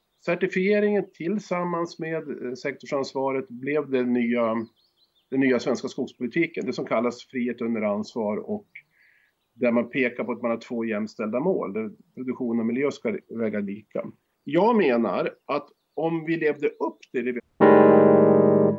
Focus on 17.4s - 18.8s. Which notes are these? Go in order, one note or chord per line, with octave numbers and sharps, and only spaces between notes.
A2 D#3 G3 G#3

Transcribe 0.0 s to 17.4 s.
certifieringen tillsammans med eh, sektorsansvaret blev den nya, den nya svenska skogspolitiken. Det som kallas frihet under ansvar och där man pekar på att man har två jämställda mål. Där produktion och miljö ska väga lika. Jag menar att om vi levde upp till det vi